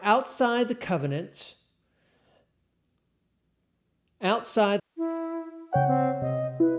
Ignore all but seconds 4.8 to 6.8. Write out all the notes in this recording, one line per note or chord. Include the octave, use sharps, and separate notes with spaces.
E4
C#3 C#5 F#5 G5
C4
C3 D#5
E4 B4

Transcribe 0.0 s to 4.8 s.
outside the covenant. outside